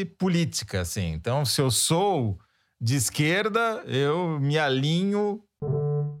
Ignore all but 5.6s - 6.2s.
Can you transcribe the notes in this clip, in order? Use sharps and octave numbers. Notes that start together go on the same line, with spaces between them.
D3
C3
D3